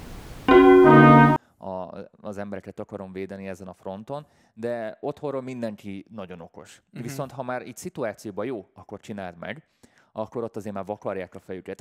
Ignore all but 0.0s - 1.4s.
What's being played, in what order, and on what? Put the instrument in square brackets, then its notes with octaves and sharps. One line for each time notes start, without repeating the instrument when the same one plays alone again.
[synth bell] C#4 F#4
[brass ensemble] D3 A#3 D#4